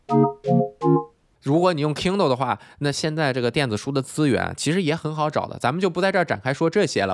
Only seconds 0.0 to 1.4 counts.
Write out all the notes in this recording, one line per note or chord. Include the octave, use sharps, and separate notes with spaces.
C#3 A#3 D#4 G#4
C#3 F3 A#3
D#3 C#4 F4